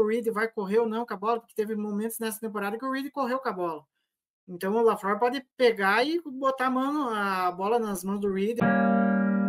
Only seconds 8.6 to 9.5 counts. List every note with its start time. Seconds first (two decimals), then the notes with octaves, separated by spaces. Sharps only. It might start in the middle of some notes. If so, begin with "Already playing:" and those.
8.61 G3 A#3 C#4